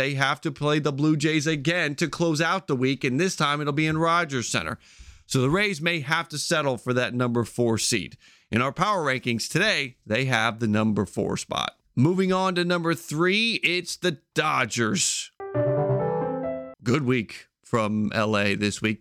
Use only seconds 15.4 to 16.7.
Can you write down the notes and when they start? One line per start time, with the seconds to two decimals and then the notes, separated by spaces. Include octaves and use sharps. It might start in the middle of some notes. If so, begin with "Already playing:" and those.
Already playing: G4
15.55 B2 D4
15.66 C3
15.77 D3 G3
15.89 C3
15.99 E3 A4
16.21 C4
16.43 E5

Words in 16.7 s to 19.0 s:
Good week from LA this week.